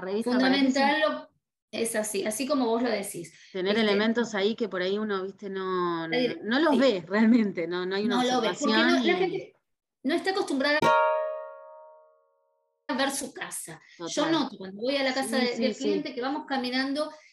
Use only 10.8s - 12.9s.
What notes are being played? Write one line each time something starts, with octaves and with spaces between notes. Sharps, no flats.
A#4 C#5 D#5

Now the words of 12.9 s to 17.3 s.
a ver su casa. Yo noto cuando voy a la casa del cliente que vamos caminando